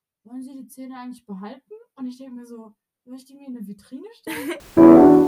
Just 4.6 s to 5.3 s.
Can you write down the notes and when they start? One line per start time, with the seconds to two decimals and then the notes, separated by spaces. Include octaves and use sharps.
4.77 E2 C#4 E4
4.96 D4 F#4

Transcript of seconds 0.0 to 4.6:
Wollen Sie die Zähne eigentlich behalten? Und ich denke mir so, soll ich die mir in eine Vitrine stellen?